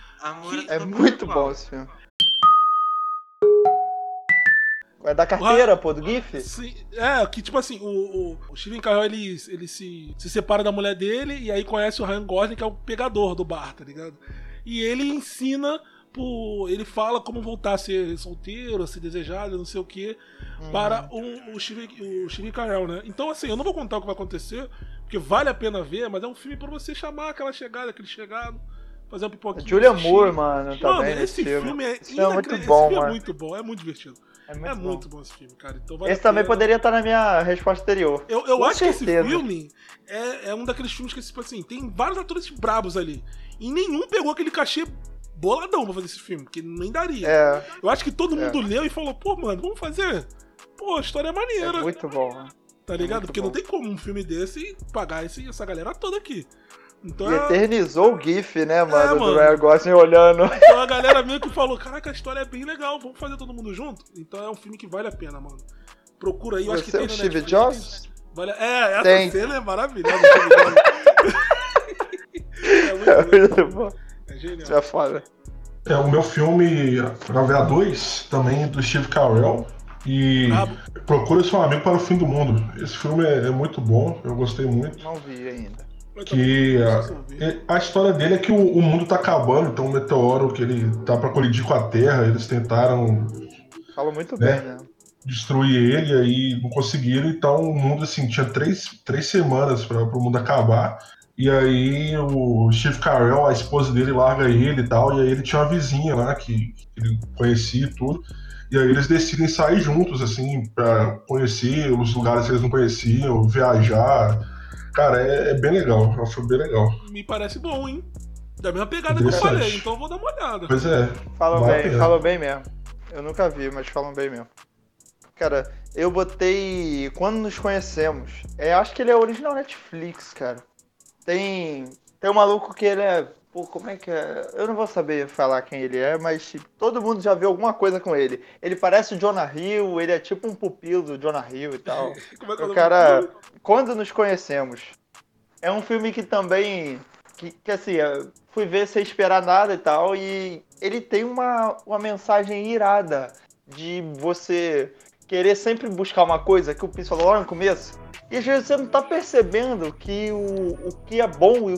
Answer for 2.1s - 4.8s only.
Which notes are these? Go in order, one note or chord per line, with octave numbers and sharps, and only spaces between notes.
G7
D#6
G#4
F#5
B6
A6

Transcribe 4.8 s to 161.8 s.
É da carteira, pô, do GIF? Sim, é, que tipo assim, o, o, o Steven Carell ele, ele se, se separa da mulher dele e aí conhece o Ryan Gosling, que é o pegador do bar, tá ligado? E ele ensina, por, ele fala como voltar a ser solteiro, a ser desejado, não sei o que, para o, o, Steven, o Carell, né? Então, assim, eu não vou contar o que vai acontecer, porque vale a pena ver, mas é um filme pra você chamar aquela chegada, aquele chegado, fazer um pipoquinho. Julia assistir. Moore, mano, Mano, também esse filme. filme é é muito bom, esse filme é muito bom, é muito divertido. É muito é bom. muito bom esse filme, cara. Então vale Esse também poderia estar na minha resposta anterior. Eu, eu acho que esse certeza. filme é, é um daqueles filmes que, tipo assim, tem vários atores brabos ali. E nenhum pegou aquele cachê boladão pra fazer esse filme, porque nem daria. É, Eu acho que todo É. mundo leu e falou, pô, mano, vamos fazer. Pô, a história é é maneira, muito bom. tá ligado? muito Porque bom. não tem como um filme desse pagar esse, essa galera toda aqui. Então, E é- eternizou o GIF, né, mano? do mano. Ryan Gosling olhando. então a galera meio que falou, caraca, a história é bem legal, vamos fazer todo mundo junto? Então é um filme que vale a pena, mano. Procura aí, eu acho que é tem o Steve Netflix. Jobs? Vale... É, essa Tem. cena é maravilhosa. É muito É muito bom. É Isso é foda. É o meu filme pra ver a 2, também do Steve Carell. E. Procura Seu Amigo para o Fim do Mundo. Esse filme é, é muito bom, eu gostei muito. Não vi ainda. Que não a, vi. a história dele é que o, o mundo tá acabando, então um meteoro que ele tá pra colidir com a Terra, eles tentaram Fala muito Né? bem, né? destruir ele, aí não conseguiram, então o mundo assim, tinha três, três semanas para o mundo acabar. E aí o Steve Carell, a esposa dele, larga ele e tal, e aí ele tinha uma vizinha lá que, que ele conhecia e tudo. E aí eles decidem sair juntos, assim, pra conhecer os lugares que eles não conheciam, viajar. Cara, é, é bem legal, é um filme bem legal. Me parece bom, hein? Da mesma pegada que eu falei, então eu vou dar uma olhada. Pois é, Falam bem, falam bem mesmo. Eu nunca vi, mas falam bem mesmo. Cara, eu botei Quando Nos Conhecemos. É, acho que ele é original Netflix, cara. Tem. Tem um maluco que ele é. Pô, como é que é? Eu não vou saber falar quem ele é, mas tipo, todo mundo já viu alguma coisa com ele. Ele parece o Jonah Hill, ele é tipo um pupilo do Jonah Hill e tal. Como é que é O cara, do filme? quando nos conhecemos, é um filme que também, que, que assim, eu fui ver sem esperar nada e tal, e ele tem uma, uma mensagem irada de você querer sempre buscar uma coisa que o Pis falou lá no começo, e às vezes você não tá percebendo que o, o que é bom e o